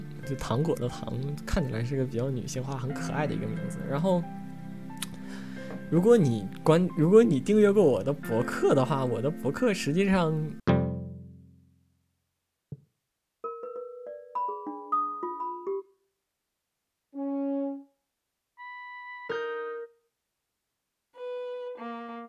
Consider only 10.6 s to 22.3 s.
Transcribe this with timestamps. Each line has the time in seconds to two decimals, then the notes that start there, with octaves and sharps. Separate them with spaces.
10.67 F2 C3 G3
13.44 A#4
13.63 B4
13.76 B4
14.07 D5
14.35 B5
14.48 G#4
14.67 D4
14.92 D#6
15.23 F4
15.40 B5
15.67 G4
17.15 C#4
18.59 B5
19.29 D#4 A#4 G6
21.15 B4
21.79 A#3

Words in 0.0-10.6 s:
就糖果的糖，看起来是个比较女性化、很可爱的一个名字，然后。如果你关，如果你订阅过我的博客的话，我的博客实际上